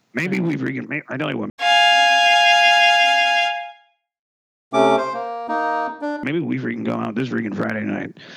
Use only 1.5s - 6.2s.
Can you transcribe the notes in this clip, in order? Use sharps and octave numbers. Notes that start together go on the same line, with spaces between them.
F5 G#5
C3 A3 C#4 D6
C5
A#3
A#3 D#4
D4